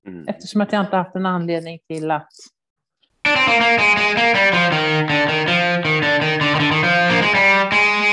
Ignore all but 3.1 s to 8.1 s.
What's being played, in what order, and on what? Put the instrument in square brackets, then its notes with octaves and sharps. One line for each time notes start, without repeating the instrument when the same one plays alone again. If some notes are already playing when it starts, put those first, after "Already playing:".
[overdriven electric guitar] D4
C4
A#3
A#3
G#3
G#3
A#3
G3
F3
D#3
D3
D#3
F3
D#3
D3
D#3
D3
D#3
D3
D#3
F3
A#3
G#3
G3
G#3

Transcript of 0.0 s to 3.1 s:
Mm. Eftersom att jag inte haft en anledning till att